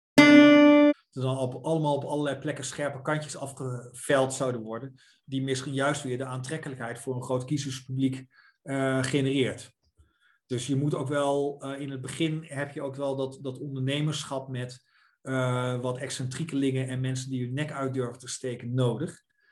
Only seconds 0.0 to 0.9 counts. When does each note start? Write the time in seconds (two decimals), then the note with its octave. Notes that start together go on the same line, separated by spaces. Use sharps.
0.18 D4